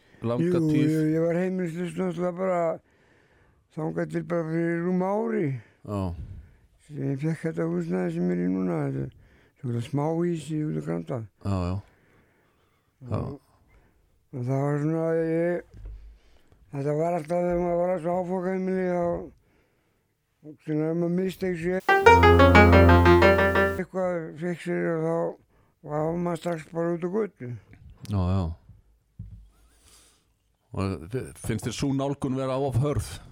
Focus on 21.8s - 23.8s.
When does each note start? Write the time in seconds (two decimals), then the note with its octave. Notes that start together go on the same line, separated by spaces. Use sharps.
21.89 G4
22.06 F2 A#4
22.23 G#4
22.39 C#4
22.55 G#3
22.72 G3
22.89 F3
23.05 F3
23.22 G3
23.38 G3
23.55 G3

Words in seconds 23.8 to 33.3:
eitthvað fekk sér og þá var maður strax bara út á já. Og fi- finnst þér svo nálgun vera of hörð